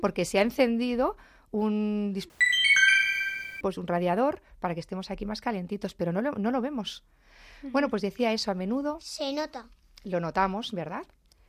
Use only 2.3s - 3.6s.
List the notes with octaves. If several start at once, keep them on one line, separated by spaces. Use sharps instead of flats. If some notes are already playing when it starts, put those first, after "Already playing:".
B6
G7
C#7
G6
D7